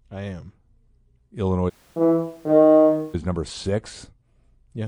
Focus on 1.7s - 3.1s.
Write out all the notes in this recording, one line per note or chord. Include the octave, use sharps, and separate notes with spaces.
E3
D#3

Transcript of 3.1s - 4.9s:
is number six. Yeah,